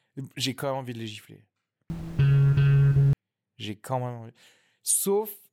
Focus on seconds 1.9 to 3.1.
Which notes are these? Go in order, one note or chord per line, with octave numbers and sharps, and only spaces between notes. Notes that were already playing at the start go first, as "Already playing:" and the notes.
Already playing: E3
C#3
C#3
C#3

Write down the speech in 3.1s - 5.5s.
J'ai quand même envie. Sauf